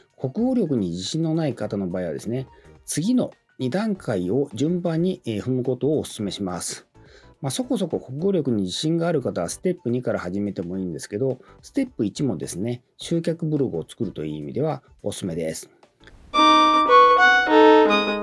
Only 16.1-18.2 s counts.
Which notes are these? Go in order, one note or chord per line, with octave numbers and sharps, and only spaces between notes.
D#4 D6
B4 C#6
F#5
D#4 A4
G#3 D#6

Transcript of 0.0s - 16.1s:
国語力に自信のない方の場合はですね、次の2段階を順番に踏むことをお勧めします。まあ、そこそこ国語力に自信がある方はステップ2から始めてもいいんですけど、ステップ1もですね、集客ブログを作るという意味ではおすすめです。